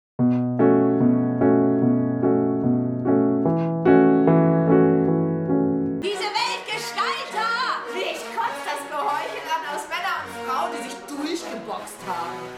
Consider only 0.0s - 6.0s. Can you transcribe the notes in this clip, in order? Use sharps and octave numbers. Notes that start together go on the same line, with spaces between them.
B2
A3 C#4 F#4
B2
A3 C#4 F#4
B2
A3 C#4 F#4
B2
A3 C#4 F#4
E3
A3 C#4 F#4
E3
A3 C#4 F#4
E3
A3 C#4 F#4